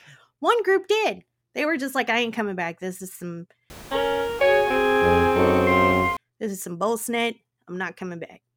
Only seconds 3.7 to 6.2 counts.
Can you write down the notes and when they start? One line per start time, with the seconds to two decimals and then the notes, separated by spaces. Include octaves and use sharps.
3.91 C#4 A#4
4.41 F#4 G#4 C#5 G#5
4.70 C4 G#4
5.02 F2
5.36 F#2 D#4 A4 C#6
5.67 F4 C6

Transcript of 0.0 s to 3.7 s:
One group did. They were just like, I ain't coming back. This is some